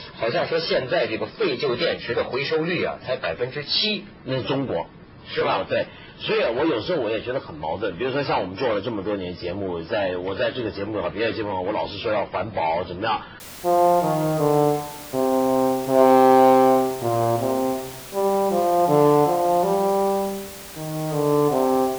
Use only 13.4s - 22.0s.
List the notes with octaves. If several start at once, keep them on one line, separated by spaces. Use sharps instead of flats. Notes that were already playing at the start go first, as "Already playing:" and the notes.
F3
D#3
D3
C3
C3
A#2
C3
G3
F3
D3
F3
G3
D#3
D3
C3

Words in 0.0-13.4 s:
好像说现在这个废旧电池的回收率啊，才百分之七。那是中国，是吧？对。所以，我有时候我也觉得很矛盾。比如说，像我们做了这么多年节目，在我在这个节目和别的节目，我老是说要环保，怎么样，